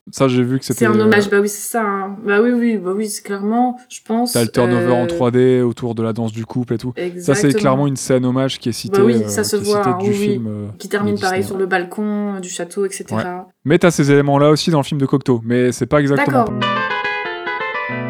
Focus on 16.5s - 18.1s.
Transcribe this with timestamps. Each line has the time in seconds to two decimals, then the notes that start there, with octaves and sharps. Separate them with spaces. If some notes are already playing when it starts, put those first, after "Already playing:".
Already playing: B2 G#3
16.62 B4 D5
16.76 A4 C5
16.90 G#4 B4
17.04 G#4 B4
17.25 F4 A4
17.46 G#4 B4
17.60 A4 C5
17.74 B4 D5
17.89 B2 A3